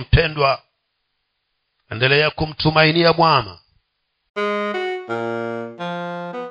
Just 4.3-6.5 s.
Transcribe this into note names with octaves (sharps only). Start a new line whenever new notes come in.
G#3
F#4
A#2
F3
B3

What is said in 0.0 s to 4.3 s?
mpendwa endelea kumtumainia bwana.